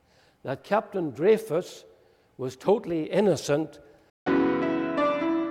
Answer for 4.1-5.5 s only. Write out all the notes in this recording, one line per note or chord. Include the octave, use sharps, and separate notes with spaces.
F#2 C#3 E3 B3 F#4 F#5
E4 E5
D4 D5
E4